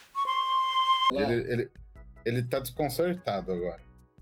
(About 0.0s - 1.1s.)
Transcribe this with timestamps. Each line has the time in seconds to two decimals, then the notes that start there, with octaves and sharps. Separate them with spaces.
0.16 C#6
0.26 C6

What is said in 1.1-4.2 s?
Goulart. Ele, ele, ele tá desconcertado agora.